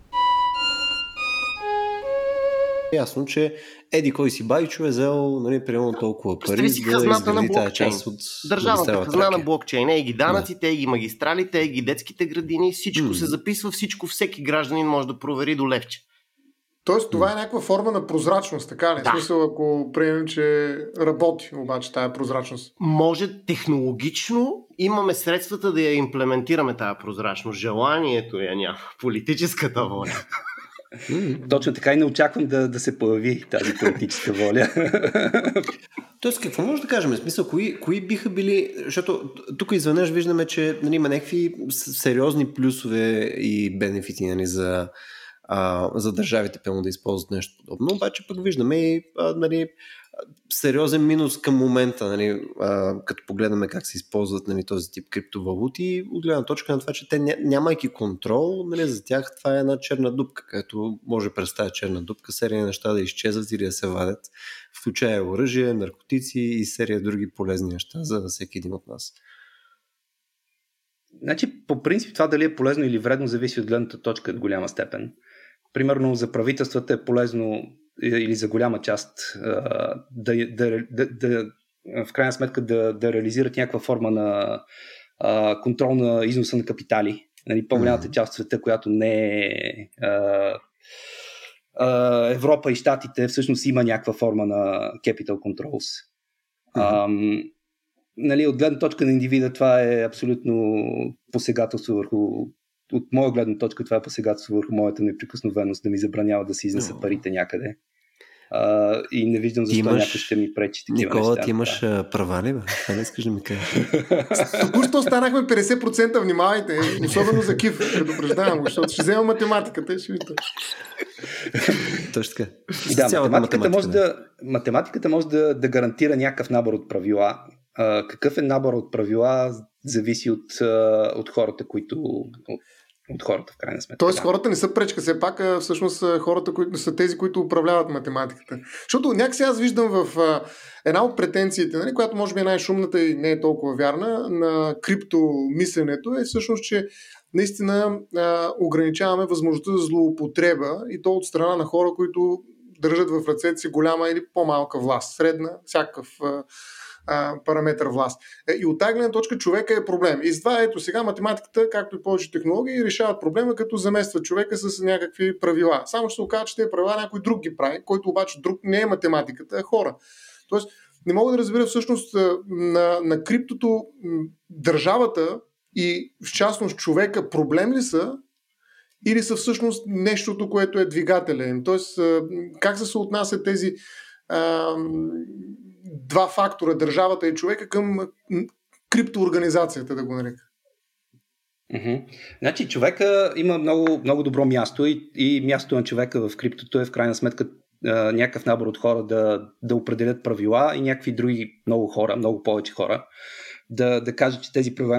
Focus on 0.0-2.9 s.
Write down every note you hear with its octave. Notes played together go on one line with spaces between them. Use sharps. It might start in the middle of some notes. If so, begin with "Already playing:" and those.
B5
F6
D#6
G#4
C#5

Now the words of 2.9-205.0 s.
ясно, че еди кой си байчо е взел нали, примерно толкова пари, си да изгради тази част от Държавната хазна на блокчейн. Ей ги данъците, ей ги магистралите, ей ги детските градини, всичко mm. се записва, всичко всеки гражданин може да провери до левче. Тоест, това е някаква форма на прозрачност, така ли? Да. В смисъл, ако приемем, че работи обаче тая прозрачност. Може технологично имаме средствата да я имплементираме тая прозрачност. Желанието я няма. Политическата воля. Точно така и не очаквам да, да се появи тази политическа воля. Тоест, какво може да кажем? В смисъл, кои, кои биха били... Защото тук изведнъж виждаме, че нали, има някакви сериозни плюсове и бенефити нали, за, а, за държавите пълно да използват нещо подобно. Обаче пък виждаме и а, нали, сериозен минус към момента, нали, а, като погледаме как се използват нали, този тип криптовалути, от гледна точка на това, че те нямайки контрол, нали, за тях това е една черна дупка, където може през тази черна дупка серия неща да изчезват или да се вадят, включая оръжие, наркотици и серия други полезни неща за всеки един от нас. Значи, по принцип това дали е полезно или вредно зависи от гледната точка до голяма степен примерно за правителствата е полезно или за голяма част да, да, да, да в крайна сметка да, да реализират някаква форма на а, контрол на износа на капитали. Нали, по-голямата част от света, която не е а, а, Европа и Штатите, всъщност има някаква форма на capital controls. А, нали, от гледна точка на индивида това е абсолютно посегателство върху от моя гледна точка това е посегателство върху моята неприкосновеност да ми забранява да си изнеса парите някъде. А, и не виждам защо имаш... някой ще ми пречи такива Никола, неща. ти имаш да. права ли, бе? Това не искаш да ми кажеш. Току-що станахме 50%, внимавайте, особено за Кив, предупреждавам го, защото ще взема математиката и ще видите. Точно така. Да, математиката, математика, може да, математиката може да, да гарантира някакъв набор от правила. А, какъв е набор от правила зависи от, от хората, които от хората, в крайна сметка. Тоест, да. хората не са пречка, все пак, а всъщност хората, които са тези, които управляват математиката. Защото някакси аз виждам в а, една от претенциите, нали, която може би е най-шумната и не е толкова вярна, на криптомисленето е всъщност, че наистина а, ограничаваме възможността за злоупотреба и то от страна на хора, които държат в ръцете си голяма или по-малка власт, средна, всякакъв а, параметър власт. Е, и от тази гледна точка човека е проблем. И затова ето сега математиката, както и повече технологии, решават проблема, като заместват човека с някакви правила. Само ще се оказа, че тези правила някой друг ги прави, който обаче друг не е математиката, а хора. Тоест, не мога да разбера всъщност на, на криптото държавата и в частност човека проблем ли са или са всъщност нещото, което е двигателя им. Тоест, как се съотнасят тези два фактора, държавата и човека, към криптоорганизацията, да го нарека. Mm-hmm. Значи човека има много, много добро място и, и мястото на човека в криптото е в крайна сметка някакъв набор от хора да, да определят правила и някакви други много хора, много повече хора, да, да кажат, че тези правила